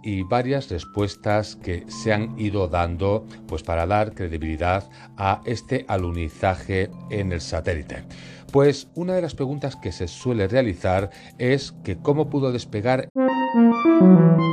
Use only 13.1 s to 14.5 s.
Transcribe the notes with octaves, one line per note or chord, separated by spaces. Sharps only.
C4
A#5
A#3
D6
E4
F#3
E3
C6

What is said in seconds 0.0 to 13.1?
y varias respuestas que se han ido dando pues para dar credibilidad a este alunizaje en el satélite. Pues una de las preguntas que se suele realizar es que cómo pudo despegar